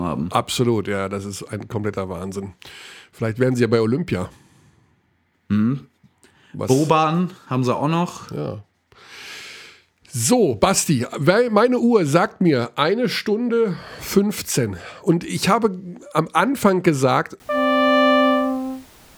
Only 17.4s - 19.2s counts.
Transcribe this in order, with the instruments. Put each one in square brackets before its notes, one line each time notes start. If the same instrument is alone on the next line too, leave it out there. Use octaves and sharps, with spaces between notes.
[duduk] C4 [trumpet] D5